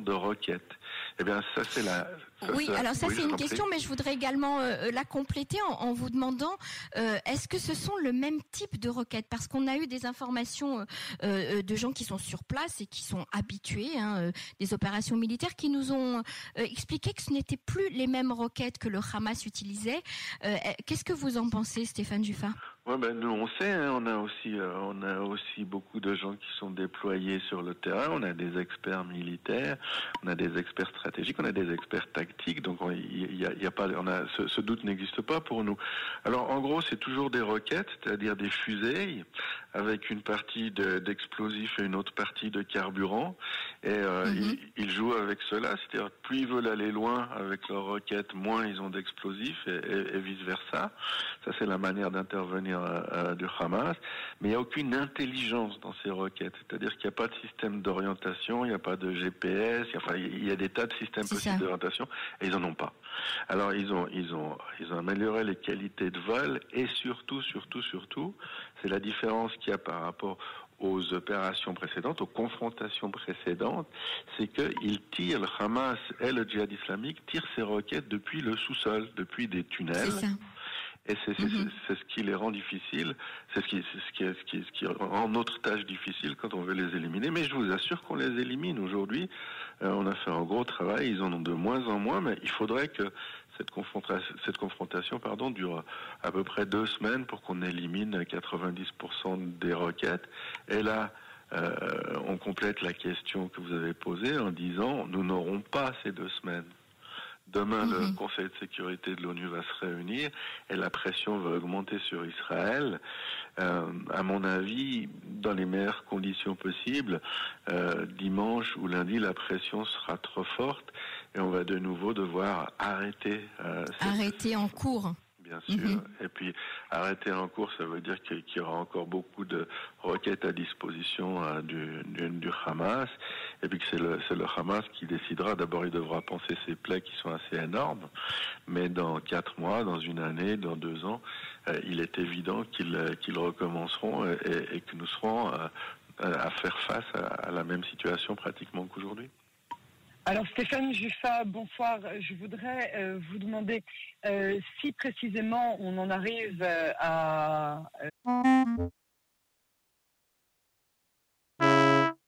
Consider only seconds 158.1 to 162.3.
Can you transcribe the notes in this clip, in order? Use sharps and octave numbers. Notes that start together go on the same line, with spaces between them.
B3
C4
A#3
F2
C#3 E4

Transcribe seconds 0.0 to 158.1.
de roquettes? Eh bien, ça c'est la. Oui, alors ça c'est une question, mais je voudrais également euh, la compléter en, vous demandant euh, est-ce que ce sont le même type de roquettes Parce qu'on a eu des informations euh, de gens qui sont sur place et qui sont habitués hein, des opérations militaires, qui nous ont expliqué que ce n'étaient plus les mêmes roquettes que le Hamas utilisait. Qu'est-ce que vous en pensez, Stéphane Juffa Ouais, ben nous on sait, hein, on a aussi euh, on a aussi beaucoup de gens qui sont déployés sur le terrain. On a des experts militaires, on a des experts stratégiques, on a des experts tactiques. Donc il y a, y a, pas, on a ce, ce doute n'existe pas pour nous. Alors en gros c'est toujours des roquettes, c'est-à-dire des fusées avec une partie d'explosifs et une autre partie de carburant. Et euh, mhm. ils, jouent avec cela, c'est-à-dire plus ils veulent aller loin avec leurs roquettes, moins ils ont d'explosifs et, et, et vice versa. Ça c'est la manière d'intervenir euh, euh, du Hamas, mais il n'y a aucune intelligence dans ces requêtes. C'est-à-dire qu'il n'y a pas de système d'orientation, il n'y a pas de GPS, enfin, il y a des tas de systèmes possibles d'orientation, et ils en ont pas. Alors ils ont, ils ont, ils ont amélioré les qualités de vol, et surtout, surtout, surtout, c'est la différence qu'il y a par rapport aux opérations précédentes, aux confrontations précédentes, c'est qu'ils tirent, le Hamas et le djihad islamique tirent ces roquettes depuis le sous-sol, depuis des tunnels. Et c'est mhm. ce qui les rend difficiles, c'est ce qui, ce, qui, ce, qui, ce qui rend notre tâche difficile quand on veut les éliminer. Mais je vous assure qu'on les élimine aujourd'hui. Euh, on a fait un gros travail, ils en ont de moins en moins, mais il faudrait que cette confrontation, cette confrontation pardon, dure à peu près deux semaines pour qu'on élimine 90% des requêtes. Et là, euh, on complète la question que vous avez posée en disant nous n'aurons pas ces deux semaines. Demain, le mhm. Conseil de sécurité de l'ONU va se réunir et la pression va augmenter sur Israël. Euh, à mon avis, dans les meilleures conditions possibles, euh, dimanche ou lundi, la pression sera trop forte et on va de nouveau devoir arrêter. Euh, arrêter en cours bien sûr. Mhm. Et puis arrêter en cours, ça veut dire qu'il y aura encore beaucoup de requêtes à disposition euh, du, du, Hamas, et puis que c'est le, le Hamas qui décidera. D'abord, il devra penser ses plaies qui sont assez énormes, mais dans quatre mois, dans une année, dans deux ans, euh, il est évident qu'ils euh, recommenceront et, et, que nous serons à faire face à la même situation pratiquement qu'aujourd'hui. Alors Stéphane Juffa, bonsoir. Je voudrais euh, vous demander euh, si précisément on en arrive euh, à